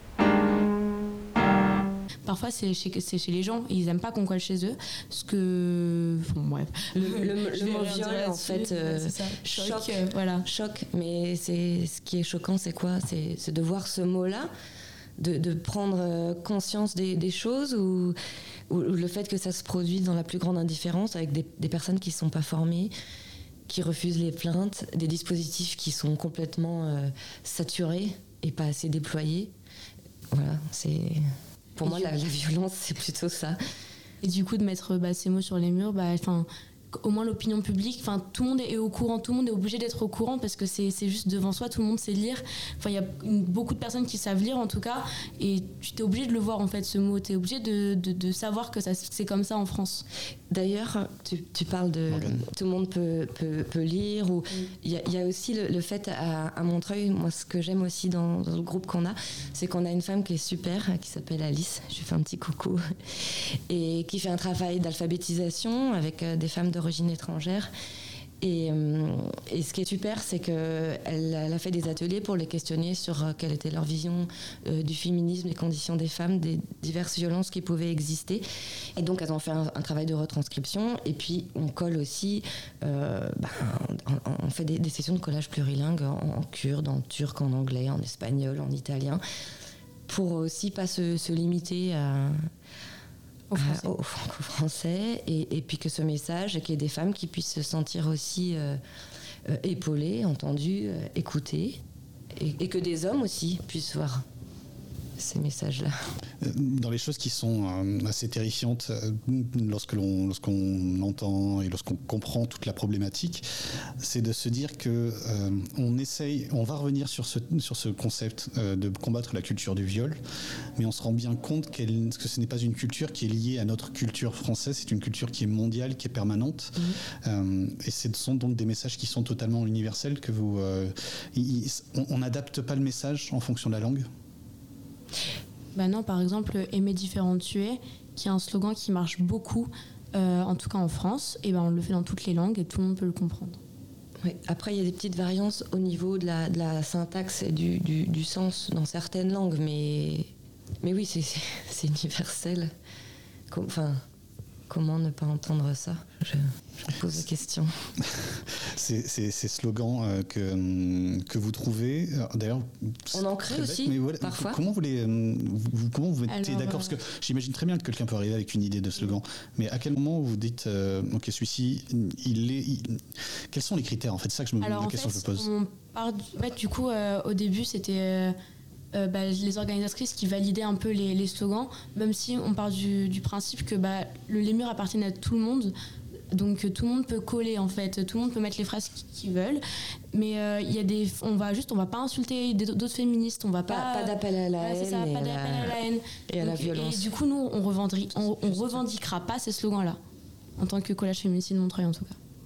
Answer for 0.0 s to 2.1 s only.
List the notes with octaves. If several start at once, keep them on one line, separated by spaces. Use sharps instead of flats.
G2 D#3 G#3 A#3 D4 G4
F1 D#2 D#3 G3 A#3